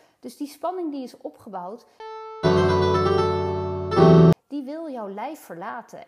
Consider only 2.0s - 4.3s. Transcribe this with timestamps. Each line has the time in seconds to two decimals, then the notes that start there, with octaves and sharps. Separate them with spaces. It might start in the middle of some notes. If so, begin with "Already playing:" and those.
Already playing: A4
2.43 F#2 D3 A3 B4
2.57 C5
2.69 B4
2.82 B4
2.94 A4
3.06 G4
3.18 A4
3.91 A4
3.97 E2 C3 F#3 A3 G4